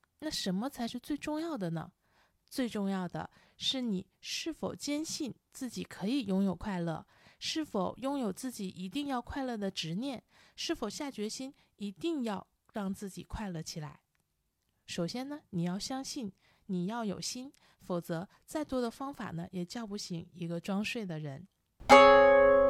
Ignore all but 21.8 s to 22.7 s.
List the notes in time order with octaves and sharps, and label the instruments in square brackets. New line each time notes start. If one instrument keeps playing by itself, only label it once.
[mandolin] C4 G#4 C#5